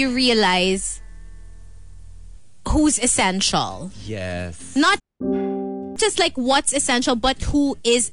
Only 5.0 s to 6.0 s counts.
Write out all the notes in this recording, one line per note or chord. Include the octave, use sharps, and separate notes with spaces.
G3 C4 G4 D5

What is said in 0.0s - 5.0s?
you realize who's essential. Yes. Not